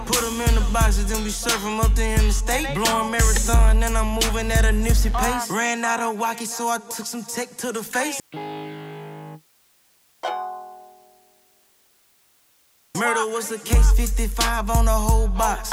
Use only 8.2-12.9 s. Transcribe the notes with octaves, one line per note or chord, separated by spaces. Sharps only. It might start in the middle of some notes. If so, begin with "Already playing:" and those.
D#3 G#4
B2 G#3 F#5 C6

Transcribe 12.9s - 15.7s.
Murder was the case, 55 on the whole box.